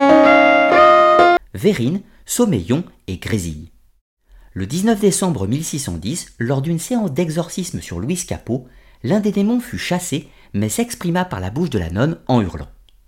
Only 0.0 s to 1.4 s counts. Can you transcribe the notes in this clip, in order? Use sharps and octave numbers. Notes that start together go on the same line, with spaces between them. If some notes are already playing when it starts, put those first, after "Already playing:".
Already playing: C#4
D#4
F5
F4 D#5
F4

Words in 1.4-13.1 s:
Vérine, Sommeillon et Grésille. Le 19 décembre 1610, lors d'une séance d'exorcisme sur Louise Capot, l'un des démons fut chassé, mais s'exprima par la bouche de la nonne en hurlant.